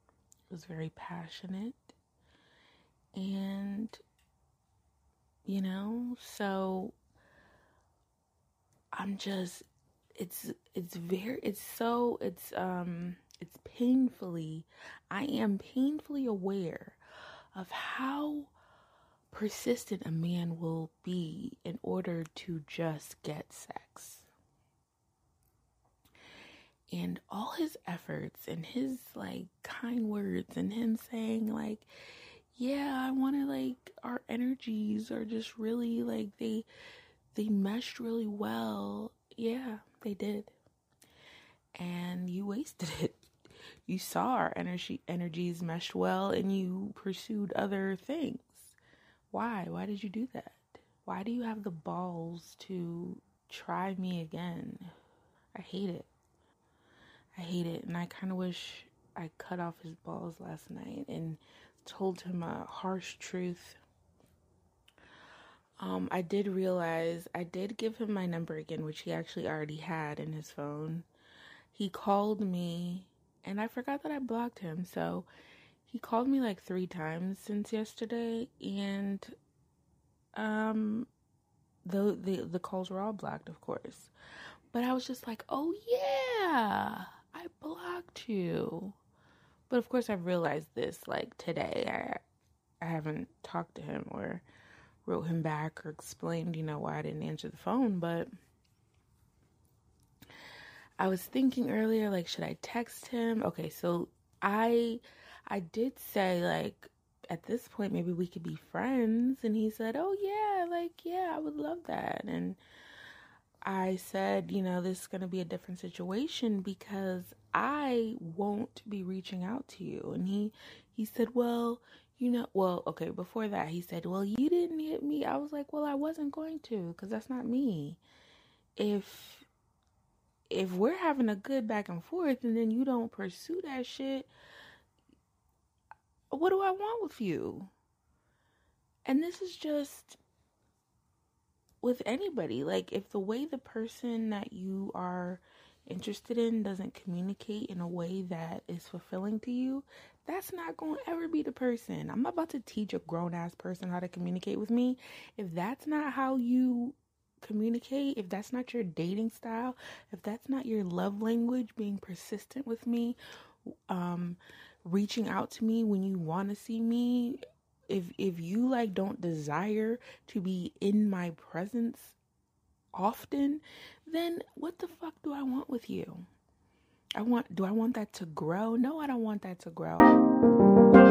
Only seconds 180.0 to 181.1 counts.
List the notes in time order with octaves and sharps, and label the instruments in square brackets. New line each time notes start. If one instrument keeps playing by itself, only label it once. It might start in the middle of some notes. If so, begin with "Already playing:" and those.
Already playing: [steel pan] A#3 D#4 G4 [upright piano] C4
[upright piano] A#3
G3
A#3
[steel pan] G3 C4 G4 C5 F5 [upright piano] A#3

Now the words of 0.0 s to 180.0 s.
It was very passionate. And, you know, so I'm just, it's, it's very, it's so, it's, um, it's painfully, I am painfully aware of how persistent a man will be in order to just get sex. And all his efforts and his like kind words and him saying like, yeah, I want to like our energies are just really like they they meshed really well. Yeah, they did. And you wasted it you saw our energy energies meshed well and you pursued other things. Why? Why did you do that? Why do you have the balls to try me again? I hate it. I hate it and I kind of wish I cut off his balls last night and told him a harsh truth. Um, I did realize I did give him my number again, which he actually already had in his phone. He called me and I forgot that I blocked him. So he called me like three times since yesterday, and um, the the the calls were all blocked, of course. But I was just like, oh yeah, I blocked you. But of course, I've realized this like today. I I haven't talked to him or wrote him back or explained, you know, why I didn't answer the phone, but I was thinking earlier, like, should I text him? Okay, so I I did say like at this point maybe we could be friends and he said, "Oh yeah, like yeah, I would love that." And I said, you know, this is going to be a different situation because I won't be reaching out to you. And he he said, "Well, you know, well, okay, before that he said, "Well, you didn't hit me." I was like, "Well, I wasn't going to cuz that's not me." If if we're having a good back and forth and then you don't pursue that shit, what do I want with you? And this is just with anybody. Like, if the way the person that you are interested in doesn't communicate in a way that is fulfilling to you, that's not going to ever be the person. I'm about to teach a grown ass person how to communicate with me. If that's not how you communicate, if that's not your dating style, if that's not your love language, being persistent with me, um, reaching out to me when you want to see me, if if you like don't desire to be in my presence often, then what the fuck do I want with you? I want do I want that to grow? No, I don't want that to grow.